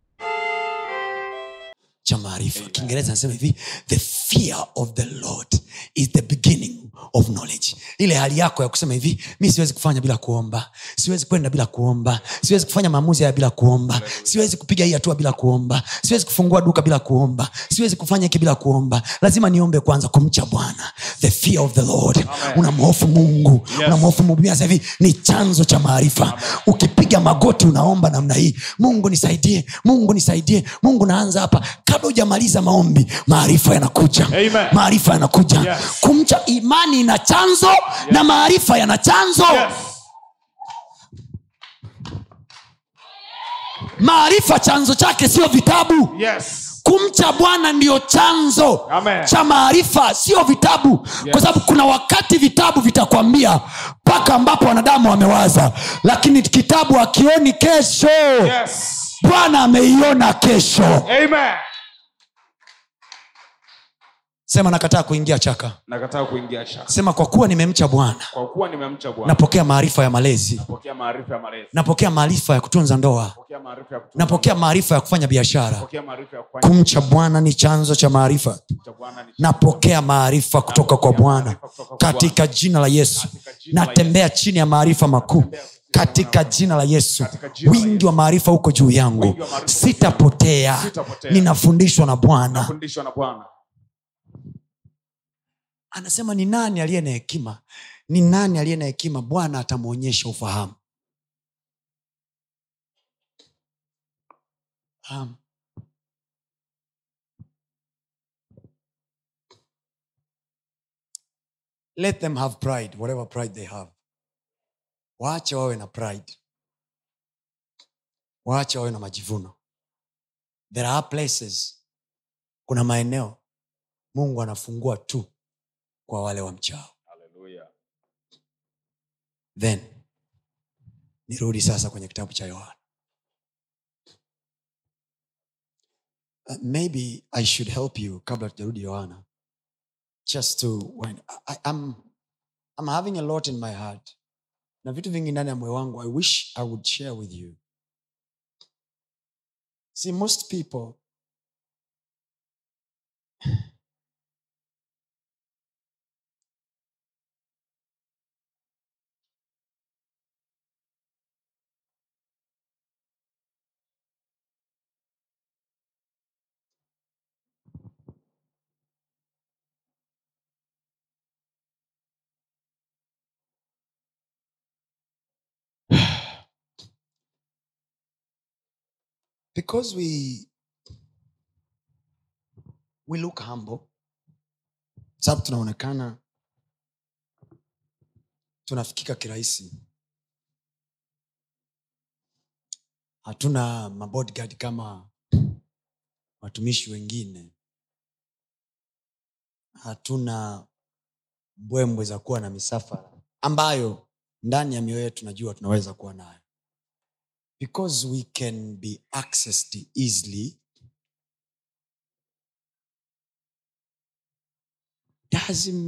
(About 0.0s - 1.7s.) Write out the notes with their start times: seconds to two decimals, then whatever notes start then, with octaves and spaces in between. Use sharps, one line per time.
0.21 G#4 A4 F5 A5
0.87 G4 C5
1.31 E5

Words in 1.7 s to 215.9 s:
cha maarifa. Kiingereza anasema hivi the fear of the lord is the beginning of knowledge. Ile hali yako ya kusema hivi mi siwezi kufanya bila kuomba. Siwezi kwenda bila kuomba. Siwezi kufanya maamuzi haya bila kuomba. Siwezi kupiga hii hatua bila kuomba. Siwezi kufungua duka bila kuomba. Siwezi kufanya hiki bila kuomba. Lazima niombe kwanza kumcha bwana. The fear of the lord. Unamhofu mungu. Yes. unamhofu mungu. Hivi ni chanzo cha maarifa. Ukipiga magoti unaomba namna hii. Mungu nisaidie. Mungu nisaidie. Mungu naanza hapa kabla hujamaliza maombi maarifa yanakuja maarifa yanakuja Yes. kumcha imani ina chanzo na maarifa yana chanzo Yes. maarifa chanzo chake sio vitabu Yes. kumcha bwana ndiyo chanzo Amen. cha maarifa sio vitabu Yes. kwa sababu kuna wakati vitabu vitakwambia mpaka ambapo wanadamu wamewaza lakini kitabu akioni kesho Yes. bwana ameiona kesho Amen. Sema nakataa kuingia chaka. Nakataa kuingia chaka. Sema kwa kuwa nimemcha bwana kwa kuwa nimemcha bwana napokea maarifa ya malezi. napokea maarifa ya malezi. Napokea maarifa ya kutunza ndoa. Napokea maarifa ya kutunza napokea maarifa ya kufanya biashara. Napokea maarifa ya kufanya kumcha bwana ni chanzo cha maarifa. Napokea maarifa kutoka kwa bwana. katika jina la yesu. Natembea chini ya maarifa makuu. Katika jina la yesu. Wingi wa maarifa huko juu yangu. Sitapotea. Ninafundishwa na Bwana anasema ni nani aliye na hekima? Ni nani aliye na hekima? Bwana atamwonyesha ufahamu. Um, let them have pride whatever pride they have. Waache wawe na pride. Waache wawe na majivuno. There are places kuna maeneo mungu anafungua tu kwa wale wa mchao. Then nirudi sasa kwenye kitabu cha yohana. Uh, maybe i should help you kabla tujarudi yohana. Just to when I, I'm, I'm having a lot in my heart. Na vitu vingi ndani ya moyo wangu i wish i would share with you. See most people because we we look humble sababu tunaonekana tunafikika kirahisi. Hatuna mabodyguard kama watumishi wengine. Hatuna mbwembwe za kuwa na misafara ambayo ndani ya mioyo yetu najua tunaweza kuwa nayo because we can be accessed easily doesn't